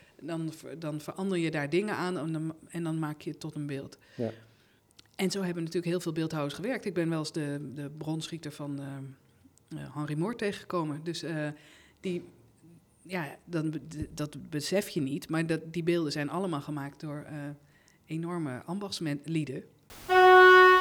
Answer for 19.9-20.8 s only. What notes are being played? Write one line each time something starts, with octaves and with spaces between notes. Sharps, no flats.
F#4